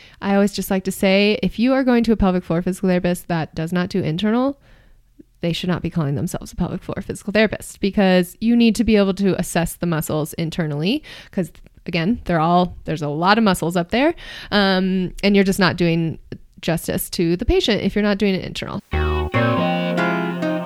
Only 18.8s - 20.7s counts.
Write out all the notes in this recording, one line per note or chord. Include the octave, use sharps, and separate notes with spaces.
D#2 F#4 G5
A#2 C4 F#4 C#5 D5
F3 A#3 D#5
C3 G#3 E4 F4
D#4